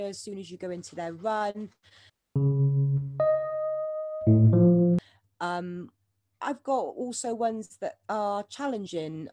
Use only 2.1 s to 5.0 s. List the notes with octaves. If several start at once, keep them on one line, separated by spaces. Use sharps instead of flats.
C#3
D#5
A2
F3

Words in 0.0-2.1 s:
as soon as you go into their run.